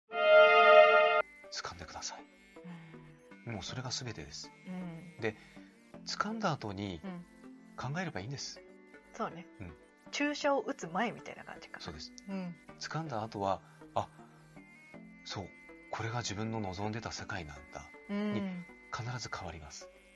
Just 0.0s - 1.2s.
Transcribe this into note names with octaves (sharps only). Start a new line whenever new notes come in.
A4 D#5 F5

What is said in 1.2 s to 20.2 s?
掴んでください。もうそれが全てです。うん。掴んだ後にうん。考えればいいんです。そうね、うん注射を打つ前みたいな感じかそうです。うん。掴んだ後はあそうこれが自分の望んでた世界なんだ。うん。必ず変わります。